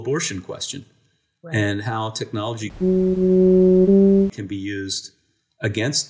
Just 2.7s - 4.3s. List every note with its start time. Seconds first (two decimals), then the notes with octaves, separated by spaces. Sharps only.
2.81 F#3
3.16 F#3
3.87 G3